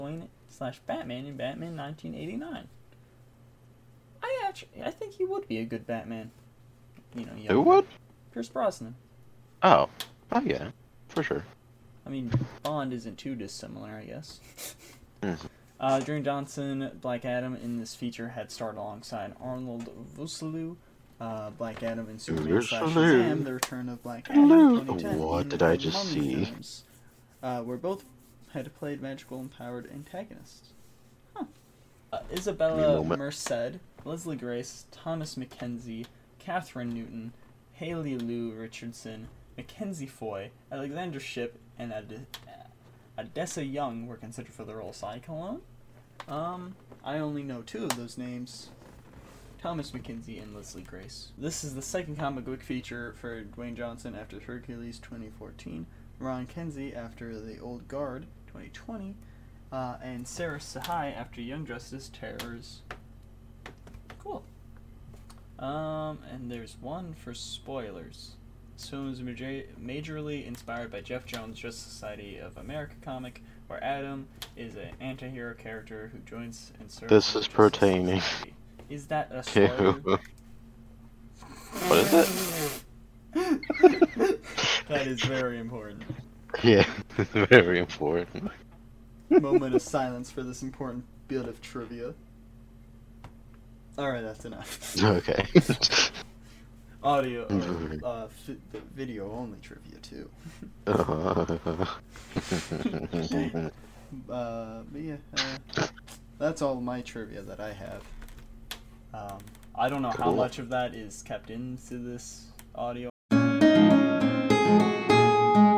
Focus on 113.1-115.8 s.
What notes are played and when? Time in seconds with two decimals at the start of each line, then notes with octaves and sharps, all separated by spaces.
113.31 A#2 C#4
113.61 D#4
113.75 F3 G#3
113.90 C#4
114.20 A#2 C4
114.50 G#4
114.65 F3 G#3
114.80 F#4
115.09 A#2 G#4
115.55 G#3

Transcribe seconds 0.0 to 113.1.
Wayne slash Batman in Batman 1989. I actually, I think he would be a good Batman. You know, Who would? Pierce Brosnan. Oh. Oh yeah, for sure. I mean, Bond isn't too dissimilar, I guess. Mhm. Uh, Johnson, Black Adam in this feature had starred alongside Arnold Vosloo, uh, Black Adam and Superman slash Shazam, The Return of Black Adam, What did I just see? films, uh, where both had played magical empowered antagonists. Huh. Uh, Isabella me a moment. Merced, Leslie Grace, Thomas Mackenzie, Kathryn Newton, Haley Lu Richardson, Mackenzie Foy, Alexandra Shipp, and Ad- Odessa Young were considered for the role of Cyclone. Um, I only know two of those names. Thomas McKenzie and Leslie Grace. This is the second comic book feature for Dwayne Johnson after Hercules 2014, Ron Kenzie after The Old Guard 2020, uh, and Sarah Shahi after Young Justice Terrors. Cool. Um, and there's one for spoilers. Is major- majorly inspired by Geoff Johns' Just Society of America comic, where Adam is an anti-hero character who joins and serves. This is pertaining. Society. Is that a spoiler? What is it? that is very important. Yeah, very important. Moment of silence for this important bit of trivia. Alright, that's enough. Okay. Audio, or, uh, the video only trivia too. Uh, but yeah, uh, that's all my trivia that I have. Um, I don't know how much of that is kept into this audio